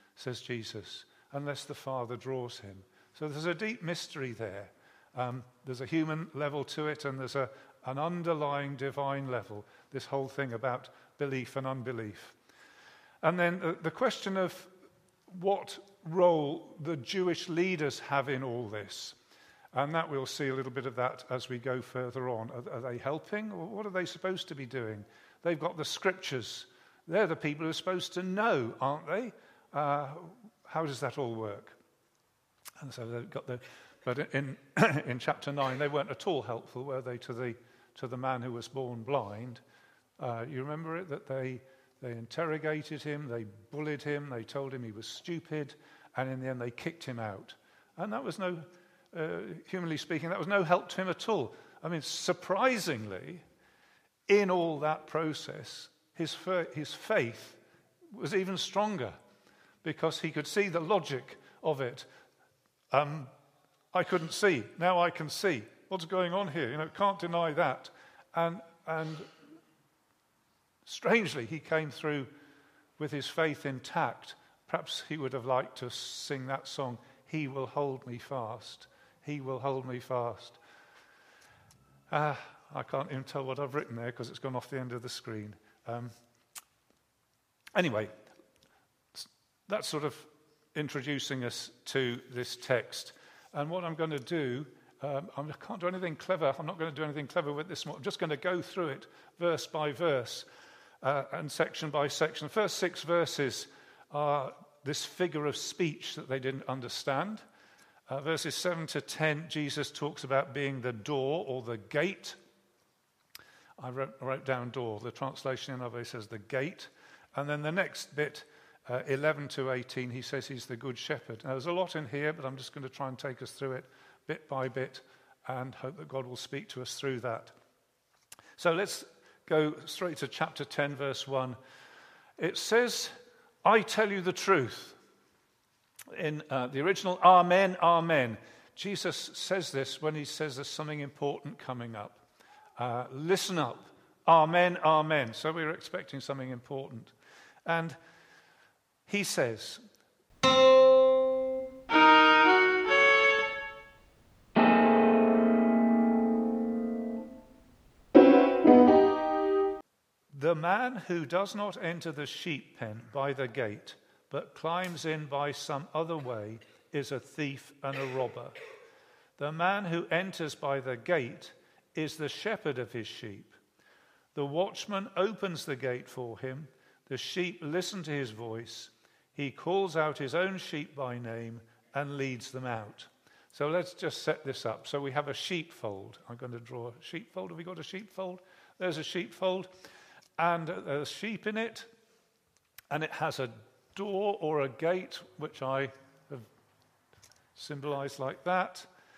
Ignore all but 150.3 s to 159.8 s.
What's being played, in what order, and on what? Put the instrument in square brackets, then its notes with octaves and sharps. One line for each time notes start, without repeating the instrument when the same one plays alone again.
[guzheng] C4
[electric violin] D#4 A#4
F#4
A4 C#5
[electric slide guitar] A3 A#3 C4 D#4 G#4 A4
[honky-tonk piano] C4 C#4 E4 F#4 B4
B3 D#4 E4
D#4 G4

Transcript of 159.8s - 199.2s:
The man who does not enter the sheep pen by the gate, but climbs in by some other way, is a thief and a robber. The man who enters by the gate is the shepherd of his sheep. The watchman opens the gate for him. The sheep listen to his voice. He calls out his own sheep by name and leads them out. So let's just set this up. So we have a sheepfold. I'm going to draw a sheepfold. Have we got a sheepfold? There's a sheepfold. And there's sheep in it. And it has a door or a gate, which I have symbolized like that.